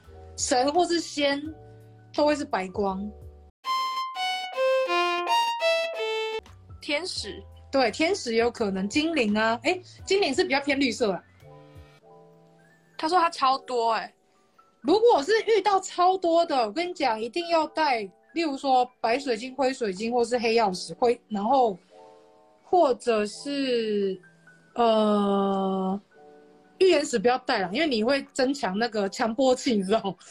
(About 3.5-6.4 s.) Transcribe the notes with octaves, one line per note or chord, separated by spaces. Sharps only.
C6
F#5
C5
F4
A#5
E5
A4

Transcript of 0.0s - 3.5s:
神或是仙都会是白光。